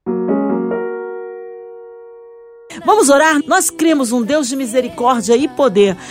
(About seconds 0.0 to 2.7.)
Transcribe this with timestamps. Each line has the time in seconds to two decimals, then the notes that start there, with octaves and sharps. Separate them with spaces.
0.06 F#3 A#3
0.28 G#3 C#4
0.49 F#3 A#3
0.71 F#4 A#4